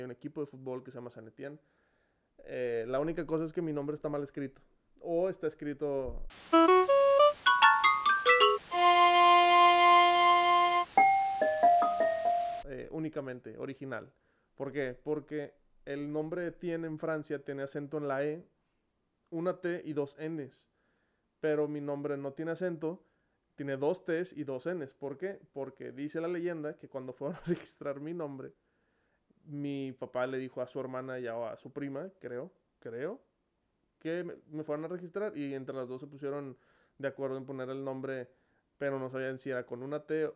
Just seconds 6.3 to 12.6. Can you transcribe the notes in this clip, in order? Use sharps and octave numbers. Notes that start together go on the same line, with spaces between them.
E4
F#4
C#5
D5
B5 C#6 F#6
A5 A#5 C#6 F6 F#6 A6
C#6 D#6 C7
D6 G6
B4 D6 E6 B6 E7
G#4 C#6 E6 F7 F#7
F4 C6
G5
D#5
F5
D#6
E5
F5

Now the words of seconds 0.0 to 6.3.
hay un equipo de fútbol que se llama Saint Etienne. Eh, la única cosa es que mi nombre está mal escrito. O está escrito